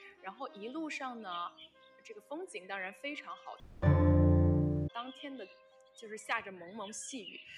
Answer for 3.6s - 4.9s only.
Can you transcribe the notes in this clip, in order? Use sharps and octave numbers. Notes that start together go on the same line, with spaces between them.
F2 D3 D5